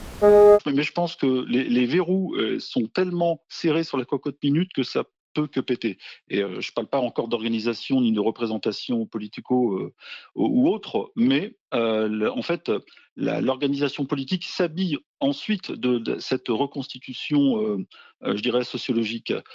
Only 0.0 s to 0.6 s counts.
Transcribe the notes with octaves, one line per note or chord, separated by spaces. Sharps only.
G#3